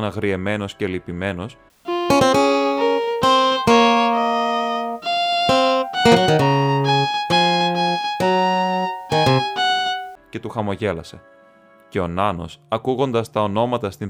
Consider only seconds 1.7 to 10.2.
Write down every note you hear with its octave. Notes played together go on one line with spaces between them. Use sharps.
F4
C#4
C4
C#4 G#4
A#4
C4 C5
A#3 C#5
D#5
F5
C4
F#5
A#3
F3
F#3
D#3
C#3 A#5
G#5
F3 G#5
G#5
F#3 A#5
D#3 G#5
C3
F#5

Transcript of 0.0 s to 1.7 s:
αγριεμένος και λυπημένος